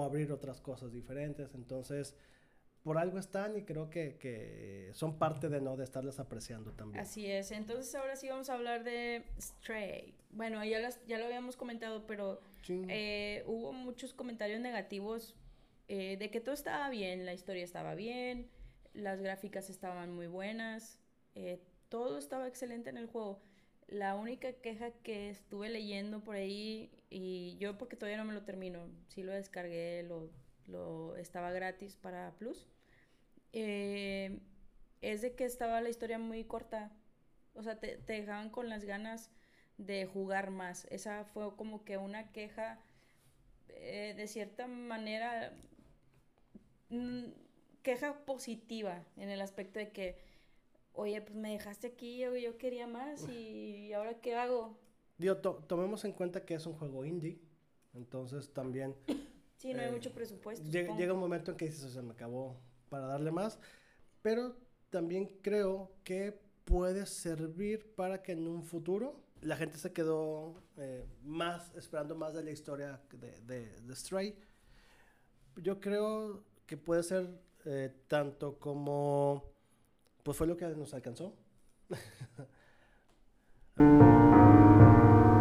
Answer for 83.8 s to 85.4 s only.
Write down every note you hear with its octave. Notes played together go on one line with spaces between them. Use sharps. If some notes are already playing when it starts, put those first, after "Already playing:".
Already playing: D3
A#2
G#2
A#2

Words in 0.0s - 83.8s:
abrir otras cosas diferentes. Entonces, por algo están y creo que, que son parte de no de estarlas apreciando también. Así es. Entonces ahora sí vamos a hablar de Stray. Bueno, ya, las, ya lo habíamos comentado, pero Sí. eh, hubo muchos comentarios negativos eh, de que todo estaba bien, la historia estaba bien, las gráficas estaban muy buenas, eh, todo estaba excelente en el juego. La única queja que estuve leyendo por ahí, y yo porque todavía no me lo termino, sí lo descargué, lo, lo estaba gratis para Plus, eh, es de que estaba la historia muy corta. O sea, te, te dejaban con las ganas de jugar más. Esa fue como que una queja, eh, de cierta manera, mm, queja positiva en el aspecto de que, oye, pues me dejaste aquí, yo, yo quería más y ahora qué hago. Digo, to- tomemos en cuenta que es un juego indie, entonces también Sí, no hay Eh, mucho presupuesto. llega, supongo. llega un momento en que dices, o sea, me acabó para darle más, pero también creo que puede servir para que en un futuro la gente se quedó eh, más, esperando más de la historia de, de, de Stray. Yo creo que puede ser eh, tanto como, pues fue lo que nos alcanzó. A